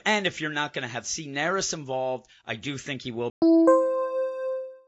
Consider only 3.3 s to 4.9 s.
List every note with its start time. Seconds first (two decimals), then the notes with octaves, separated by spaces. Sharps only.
3.42 E4
3.67 C5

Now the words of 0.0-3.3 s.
And if you're not going to have see Nereus involved, I do think he will